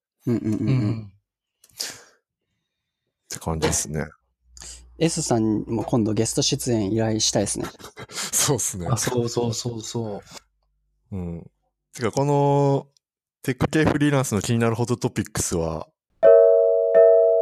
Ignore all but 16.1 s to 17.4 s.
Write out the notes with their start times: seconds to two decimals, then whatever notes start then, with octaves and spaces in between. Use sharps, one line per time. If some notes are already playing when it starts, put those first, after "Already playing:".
16.23 A#4 C#5 E5
16.95 A#4 C#5 E5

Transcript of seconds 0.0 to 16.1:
うんうんうんううん。ん。て感じですね。S さんも今度ゲスト出演依頼したいですね。そうですねあ、そうそうそうそう。うん。てか、この、テック系フリーランスの気になるホットトピックスは、